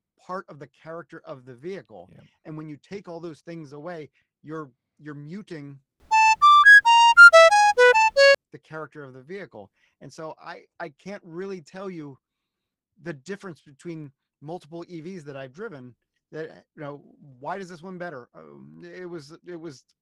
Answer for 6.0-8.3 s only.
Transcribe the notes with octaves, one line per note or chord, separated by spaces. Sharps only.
A5
D6
G#6
A#5
F6
E5
G#5
B4
A5
C#5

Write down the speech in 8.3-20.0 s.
the character of the vehicle. And so I I can't really tell you the difference between multiple EVs that I've driven. That you know, why does this one better? Um, it was it was